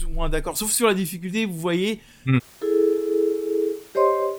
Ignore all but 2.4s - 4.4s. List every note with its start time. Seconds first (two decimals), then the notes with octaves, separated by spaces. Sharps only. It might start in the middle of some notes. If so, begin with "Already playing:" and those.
2.62 E4 G#4 A4
3.95 G4 C5 C#5 D#5 C6